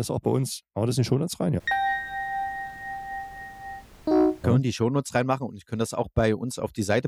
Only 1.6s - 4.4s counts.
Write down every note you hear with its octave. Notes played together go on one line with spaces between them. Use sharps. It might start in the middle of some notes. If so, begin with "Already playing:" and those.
G5 A#6
D#4 F#4